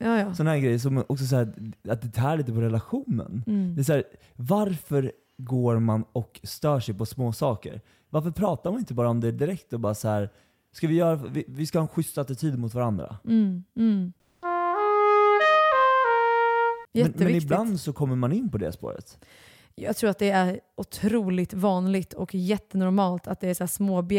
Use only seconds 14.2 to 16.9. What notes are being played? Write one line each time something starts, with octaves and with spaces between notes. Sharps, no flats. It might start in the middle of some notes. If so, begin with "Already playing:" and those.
F4
G#4
D#5
C5
A#4